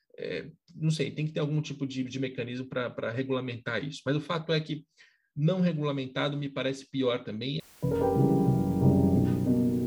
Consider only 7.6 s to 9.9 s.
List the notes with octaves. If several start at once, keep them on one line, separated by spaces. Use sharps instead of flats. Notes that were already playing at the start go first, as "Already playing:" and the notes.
F#1 B4
A#4
G4 B4
F#2 C#3 E3 G3
F#1
F#2 C#3 E3 G3
B1
B2 A#3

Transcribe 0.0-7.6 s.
é, não sei, tem que ter algum tipo de, de mecanismo para regulamentar isso. Mas o fato é que não regulamentado me parece pior também.